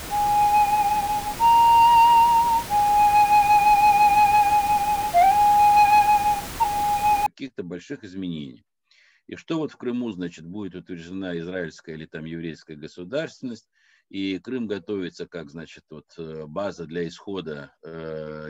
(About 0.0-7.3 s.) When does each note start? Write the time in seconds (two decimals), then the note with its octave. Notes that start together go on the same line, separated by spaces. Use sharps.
0.10 G#5
1.40 A#5
2.70 G#5
5.13 F5
5.21 G5
5.30 G#5
6.59 A#5
6.63 G#5